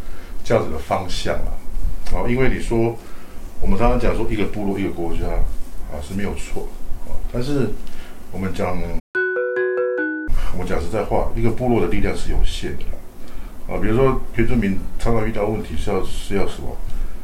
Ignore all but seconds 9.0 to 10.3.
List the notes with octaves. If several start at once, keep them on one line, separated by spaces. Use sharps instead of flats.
F#4 F#6
B4
F#4 G#6
B4
D#4 F#6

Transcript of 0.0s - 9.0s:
这样子的方向啊。啊，因为你说我们常常讲说一个部落一个国家啊是没有错啊，但是我们讲